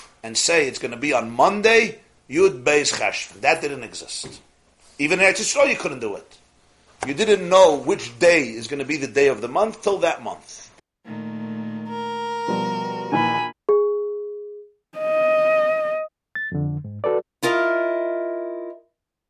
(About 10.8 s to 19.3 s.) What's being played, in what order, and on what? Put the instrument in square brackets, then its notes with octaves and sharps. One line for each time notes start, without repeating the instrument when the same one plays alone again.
[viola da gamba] A#2 D#3 A3
[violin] A#4
[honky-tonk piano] B2 F3 G3 [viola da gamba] F#4
[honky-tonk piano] A#1 D#3 E3 [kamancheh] G#5 B5
[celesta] G#4
[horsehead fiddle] D#5
[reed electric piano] A6
F2 D3
G#2
F#4 A4 B4 D5
[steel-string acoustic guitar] E4 F4 A#4 D#5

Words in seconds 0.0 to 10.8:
and say it's going to be on Monday, Yud Beis Cheshvan. That didn't exist. Even in Yisrael, you couldn't do it. You didn't know which day is going to be the day of the month till that month.